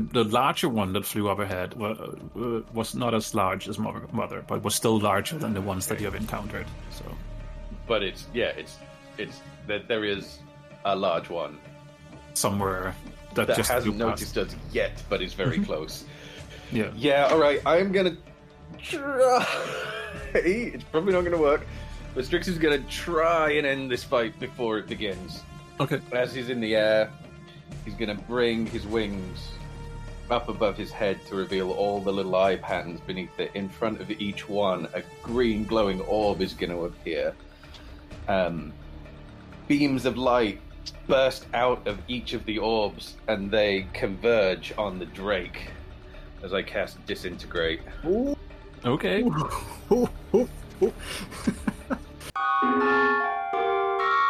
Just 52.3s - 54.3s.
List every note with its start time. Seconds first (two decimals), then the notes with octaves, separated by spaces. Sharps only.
52.36 G5 C#6 D#6 F#6
52.62 B3 C4 F4 G#4
52.80 G#5 A5 C#6 F6 A6
53.20 F5 G5
53.53 G4 A#4 F5 G5 C6 D6
53.99 C#6 D6 E6 F6 A#6 C#7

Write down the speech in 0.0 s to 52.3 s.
the larger one that flew overhead uh, was not as large as mother, mother, but was still larger than the ones that you have encountered. So But it's yeah, it's it's that there is a large one somewhere that, that just hasn't noticed us yet, but is very close. Yeah. Yeah, all right. I'm gonna try. It's probably not gonna work, but Strix is gonna try and end this fight before it begins. Okay. As he's in the air, he's gonna bring his wings up above his head to reveal all the little eye patterns beneath it. In front of each one, a green glowing orb is gonna appear. Um, beams of light burst out of each of the orbs, and they converge on the Drake as I cast Disintegrate. Okay.